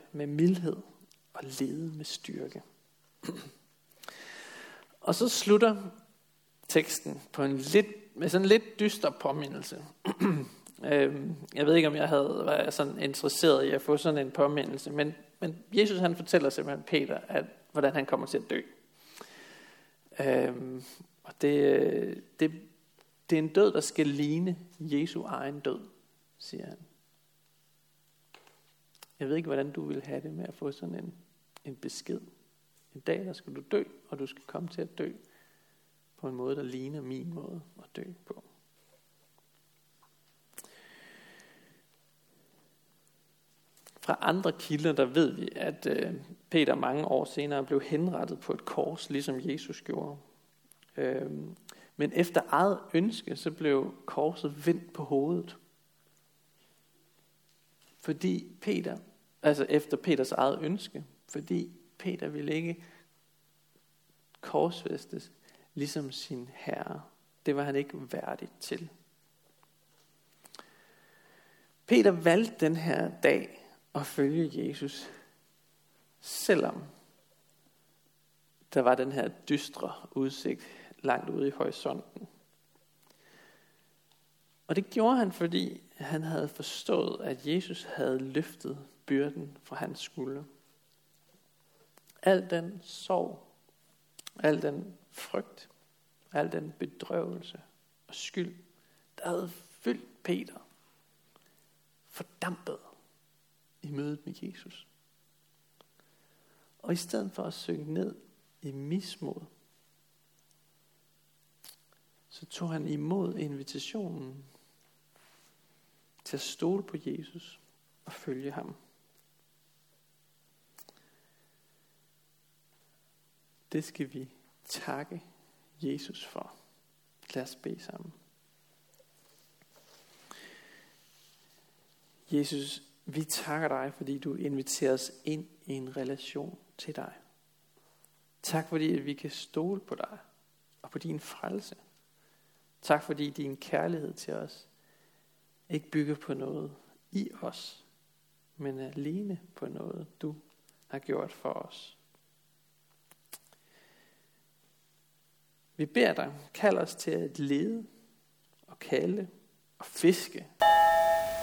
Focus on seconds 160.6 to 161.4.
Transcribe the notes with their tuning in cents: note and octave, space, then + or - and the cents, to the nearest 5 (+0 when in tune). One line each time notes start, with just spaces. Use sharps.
E5 +0 G#5 +0